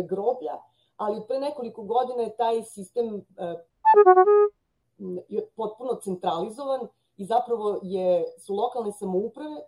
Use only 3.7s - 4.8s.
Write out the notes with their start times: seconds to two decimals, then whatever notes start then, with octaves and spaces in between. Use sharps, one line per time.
3.85 A5
3.95 G#4
4.05 F#4
4.15 F#4
4.25 G#4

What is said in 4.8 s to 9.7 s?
je potpuno centralizovan i zapravo je, su lokalne samouprave,